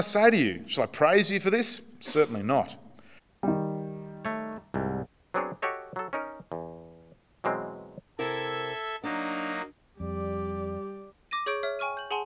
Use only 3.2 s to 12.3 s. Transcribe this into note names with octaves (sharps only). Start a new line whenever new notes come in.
D#3 G3
A3 C#5
C2 G#2
F#3 B3 C4 D4 G#4 C#5
F#4 G4 A4 C#5 D#5
F#3 A4
C#4 D#4 A#4
E2
B2 E3 F#3 G#3 C4
C3 E4 A4 A#4 E5 G#6
F#3 A#3 D4 D#4
F2 G3 G4 D5
D6 A#6 D#7
G#4 C#5 C#6 G6 D7
C#5 E5 F6
G5 G#5 C#6 F6 D#7
G6 F#7
G#4 F#5 G#5 A5 C6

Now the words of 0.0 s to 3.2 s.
say to you? Shall I praise you for this? Certainly not.